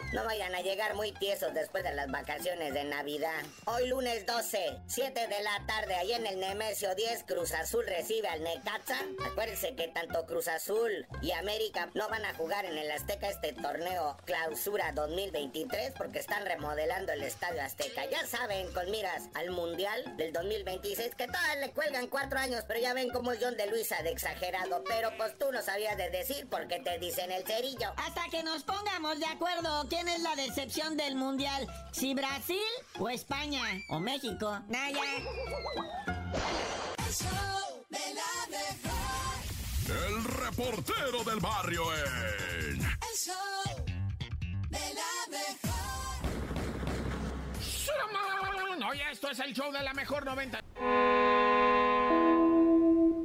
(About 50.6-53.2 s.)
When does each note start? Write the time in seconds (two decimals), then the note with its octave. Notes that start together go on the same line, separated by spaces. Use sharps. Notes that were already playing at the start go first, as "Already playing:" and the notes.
50.80 G#3 B3
52.10 E4